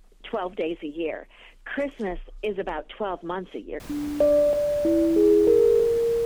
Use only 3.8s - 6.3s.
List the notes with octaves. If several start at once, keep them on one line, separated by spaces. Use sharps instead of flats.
D4
D5
D5
E4
G#4
A#4
A#4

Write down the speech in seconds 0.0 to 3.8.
12 days a year. Christmas is about 12 months a year.